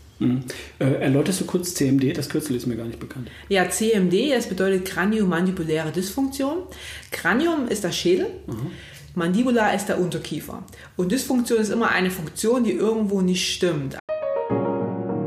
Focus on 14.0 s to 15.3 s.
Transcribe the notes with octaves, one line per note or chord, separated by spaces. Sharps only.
D#5
C#5
A#4
A#2 F#3 C#4 G#4
A#4
A#2 F#3 C#4
D#3 F#3 A#3